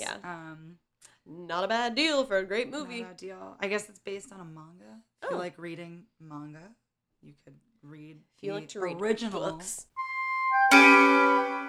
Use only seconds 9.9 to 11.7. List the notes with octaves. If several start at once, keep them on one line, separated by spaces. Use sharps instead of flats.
C6
G5
C#4 G4 B4